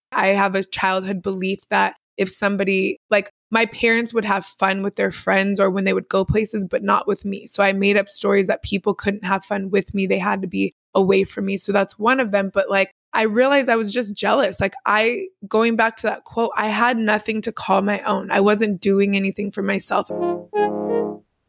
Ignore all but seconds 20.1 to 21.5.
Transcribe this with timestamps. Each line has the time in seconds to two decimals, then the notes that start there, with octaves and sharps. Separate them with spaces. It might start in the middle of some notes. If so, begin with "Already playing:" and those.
Already playing: G#2 F3 G#3
20.18 F4
20.54 G#2 F3 G#3 G#4
20.89 A#4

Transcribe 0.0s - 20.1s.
I have a childhood belief that if somebody, like my parents would have fun with their friends or when they would go places, but not with me. So I made up stories that people couldn't have fun with me. They had to be away from me. So that's one of them. But like, I realized I was just jealous. Like, I, going back to that quote, I had nothing to call my own. I wasn't doing anything for myself.